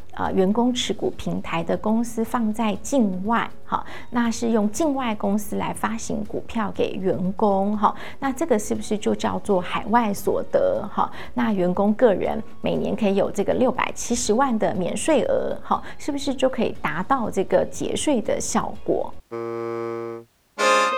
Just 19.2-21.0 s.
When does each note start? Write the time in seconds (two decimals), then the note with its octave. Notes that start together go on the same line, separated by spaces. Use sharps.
19.32 A#2
20.59 G#3 C#4 D4 F4 C5 D#6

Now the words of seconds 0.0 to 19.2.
呃员工持股平台的公司放在境外，哈，那是用境外公司来发行股票给员工，哈，那这个是不是就叫做海外所得？哈，那员工个人每年可以有这个六百七十万的免税额，哈，是不是就可以达到这个节税的效果？